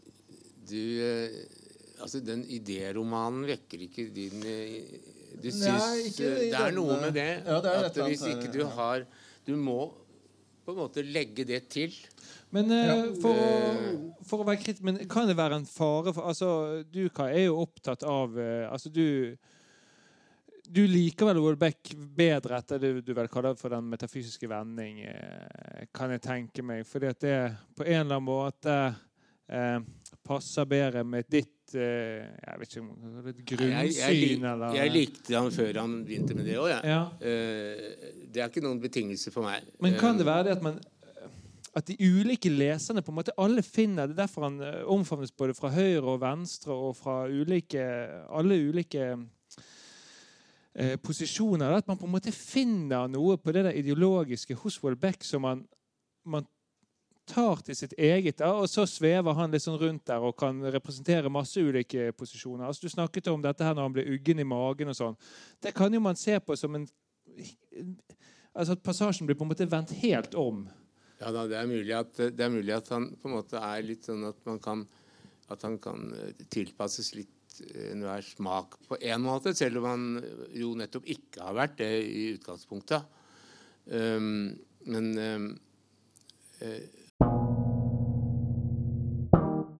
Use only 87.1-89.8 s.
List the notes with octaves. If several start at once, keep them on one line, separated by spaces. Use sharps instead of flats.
F1 A#2 B3
D#3 G3 A#3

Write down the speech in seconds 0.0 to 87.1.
du eh, Altså, den idéromanen vekker ikke din eh, Du syns Nei, ikke Det er noe med det Ja, det at annet hvis ikke du har Du må på en måte legge det til. Men ja. for, å, for å være kritisk Men kan det være en fare for Altså, du Kai, er jo opptatt av Altså, du du liker vel Wolbeck bedre etter det du vel kaller for den metafysiske vending, eh, kan jeg tenke meg. Fordi at det på en eller annen måte eh, passer bedre med ditt eh, Jeg vet ikke det Jeg, grunnsyn, jeg, eller jeg likte han før han begynte med det òg, jeg. Ja. Eh, det er ikke noen betingelse for meg. Men kan det Eh, være det at man at de ulike leserne på en måte alle finner Det er derfor han omfavnes både fra høyre og venstre og fra ulike, alle ulike eh, posisjoner. At man på en måte finner noe på det der ideologiske hos Wolbeck som man, man tar til sitt eget, og så svever han litt sånn rundt der og kan representere masse ulike posisjoner. Altså, du snakket om dette her når han ble uggen i magen og sånn. Det kan jo man se på som en Altså at passasjen blir på en måte vendt helt om. Ja da, det er, mulig at, det er mulig at han på en måte er litt sånn at man kan At han kan eh, tilpasses litt enhver smak på én måte, selv om han jo nettopp ikke har vært det i utgangspunktet. Um, men um, eh,